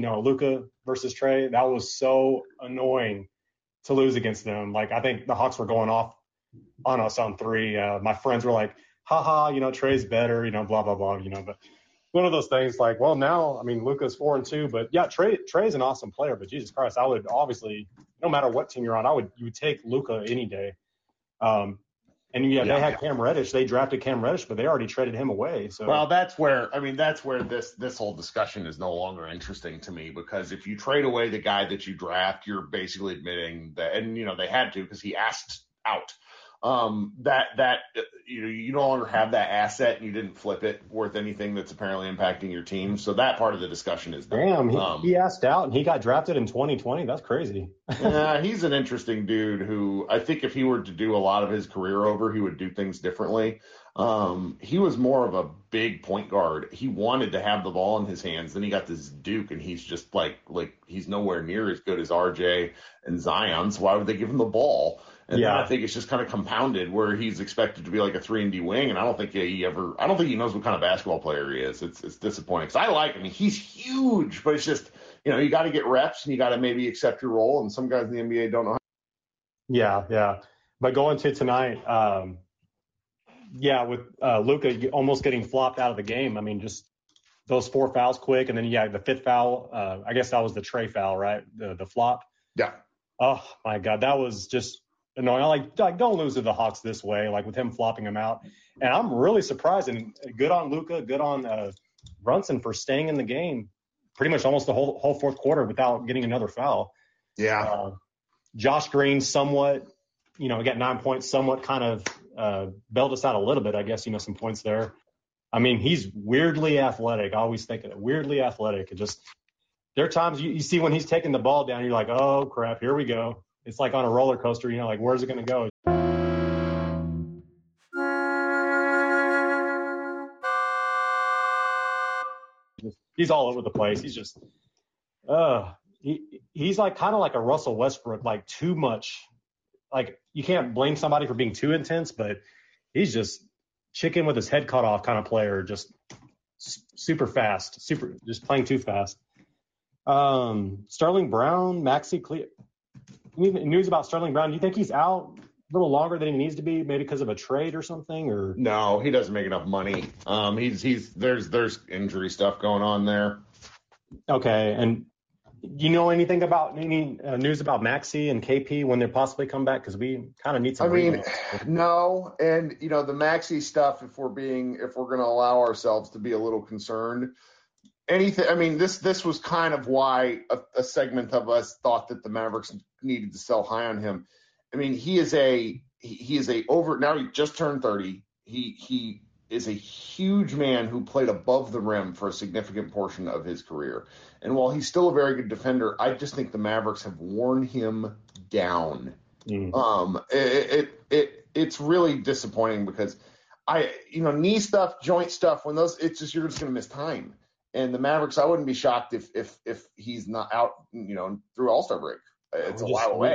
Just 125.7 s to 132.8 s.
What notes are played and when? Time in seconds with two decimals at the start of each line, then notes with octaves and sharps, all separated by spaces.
125.87 E2 F3 C#4 E4 F4
127.94 C#4 F4 F6
130.43 C5 F#5 D6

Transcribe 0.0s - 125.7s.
know Luka versus Trae, that was so annoying to lose against them. Like I think the Hawks were going off on us on three. Uh, my friends were like, "Haha, you know Trae's better," you know, blah blah blah, you know. But one of those things, like, well, now I mean Luka's four and two, but yeah, Trae Trae's an awesome player. But Jesus Christ, I would obviously, no matter what team you're on, I would you would take Luka any day. Um, and yeah, Yeah. they had Cam Reddish. They drafted Cam Reddish, but they already traded him away. So Well, that's where I mean that's where this this whole discussion is no longer interesting to me because if you trade away the guy that you draft, you're basically admitting that, and you know they had to because he asked out. Um, that that uh, you know you no longer have that asset and you didn't flip it worth anything that's apparently impacting your team. So that part of the discussion is done. Damn, he, Um, he asked out and he got drafted in 2020. That's crazy. yeah, he's an interesting dude who I think if he were to do a lot of his career over, he would do things differently. Um, he was more of a big point guard. He wanted to have the ball in his hands. Then he got this Duke, and he's just like like he's nowhere near as good as RJ and Zion. So why would they give him the ball? And Yeah. I think it's just kind of compounded where he's expected to be like a three and D wing, and I don't think he ever. I don't think he knows what kind of basketball player he is. It's it's disappointing because I like him. He's huge, but it's just you know you got to get reps and you got to maybe accept your role. And some guys in the NBA don't know. how Yeah, yeah. But going to tonight, um, yeah, with uh, Luka almost getting flopped out of the game. I mean, just those four fouls quick, and then yeah, the fifth foul. Uh, I guess that was the Trae foul, right? The the flop. Yeah. Oh my God, that was just annoying. Like, like don't lose to the Hawks this way, like with him flopping him out. And I'm really surprised. And good on Luka, good on uh, Brunson for staying in the game, pretty much almost the whole whole fourth quarter without getting another foul. Yeah. Uh, Josh Green somewhat you know, got nine points, somewhat kind of uh, bailed us out a little bit, I guess, you know, some points there. I mean, he's weirdly athletic. I always think of it, weirdly athletic. It just, there are times you, you see when he's taking the ball down, you're like, oh crap, here we go. It's like on a roller coaster, you know, like where's it going to go?